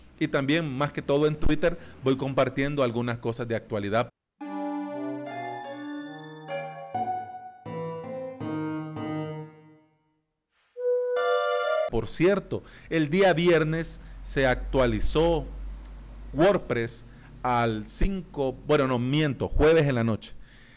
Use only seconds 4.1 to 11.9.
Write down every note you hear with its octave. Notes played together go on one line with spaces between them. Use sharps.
G3 D4 G#5
C3
B2 F5 G#5 A6
D4 C#5
D#3
C#5 F5 G5
F#5
E3
C4
D#3
D#3
B4
D5 F5
D#5